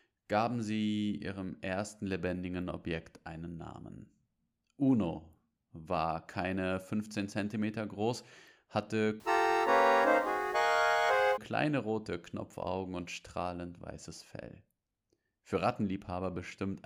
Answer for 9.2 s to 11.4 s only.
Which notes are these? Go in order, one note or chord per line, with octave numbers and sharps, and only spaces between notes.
F4 G4 A4 A#5 E6
A#3 C#4 G4 B4 C#5 A#5
A#3 C#4 D#4 C5
F#4 G#4
A#4 D#5 F5 G#5 C#6 F#6
G#4 C5 F#5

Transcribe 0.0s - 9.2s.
gaben sie ihrem ersten lebendigen Objekt einen Namen. Uno war keine 15 cm groß, hatte